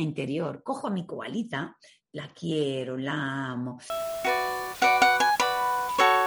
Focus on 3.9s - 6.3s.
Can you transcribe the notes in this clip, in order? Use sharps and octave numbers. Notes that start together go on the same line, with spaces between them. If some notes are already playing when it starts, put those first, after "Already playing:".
Already playing: E5
F#4 B4 D5
F#4 B4 D5 F#5
F#5
G#5
F#4 B4 D5 B5
F#4 A4 C#5